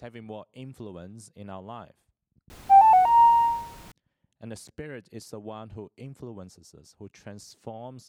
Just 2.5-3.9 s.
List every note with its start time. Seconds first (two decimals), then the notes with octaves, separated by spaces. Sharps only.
2.69 G5
2.81 A5
2.93 F#5
3.05 A#5